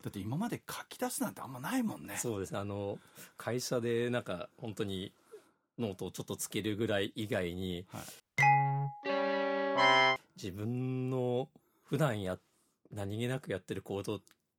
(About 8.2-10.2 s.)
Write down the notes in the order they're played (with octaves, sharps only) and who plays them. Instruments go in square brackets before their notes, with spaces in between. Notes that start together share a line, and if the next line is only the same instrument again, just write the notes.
[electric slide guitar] C#3 [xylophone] G#5 B6 C7
[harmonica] C#4 [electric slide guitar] G4 D5
[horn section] C3 B5 C6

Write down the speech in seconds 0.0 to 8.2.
だって今まで書き出すなんてあんまないもんね。そうです。ねあの会社でなんか本当にノートをちょっとつけるぐらい以外に、はい、